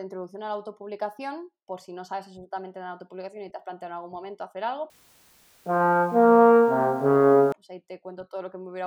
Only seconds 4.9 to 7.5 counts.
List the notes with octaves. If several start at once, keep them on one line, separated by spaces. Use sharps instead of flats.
F3
A#3
C3
C#3